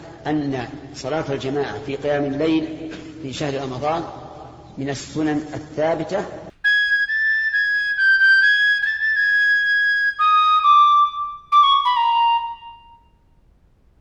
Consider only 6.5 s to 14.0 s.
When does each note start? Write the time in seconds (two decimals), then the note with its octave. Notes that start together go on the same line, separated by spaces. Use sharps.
6.64 G#6
7.08 A6
7.53 G#6
7.98 G6
8.20 G6
8.42 G#6
8.82 G#6
8.86 A6
9.01 A6
9.16 G#6
10.19 D#6
10.64 D6
11.52 D6
11.63 C#6
11.85 B5
11.97 A#5